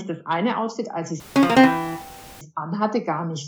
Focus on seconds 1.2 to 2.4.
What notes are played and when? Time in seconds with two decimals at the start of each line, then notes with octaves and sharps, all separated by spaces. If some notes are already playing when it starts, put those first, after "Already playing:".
1.36 C#4
1.43 F3
1.50 A#3
1.56 C4
1.63 E3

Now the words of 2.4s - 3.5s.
es anhatte, gar nicht